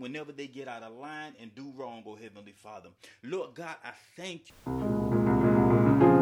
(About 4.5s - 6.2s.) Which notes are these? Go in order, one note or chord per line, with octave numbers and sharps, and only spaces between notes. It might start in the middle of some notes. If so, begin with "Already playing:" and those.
C2
A#2 G#3
C2
A#2 G#3
C2
A#2 G#3
C2
A#2 G#3
C#3
F3 C4 F4 G#4